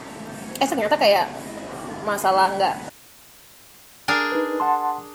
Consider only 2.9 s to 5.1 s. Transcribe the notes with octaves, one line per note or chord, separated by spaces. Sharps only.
D4 G#4 A#4
D#4 B4
F#5 A5 C6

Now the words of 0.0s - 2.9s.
eh ternyata kayak masalah nggak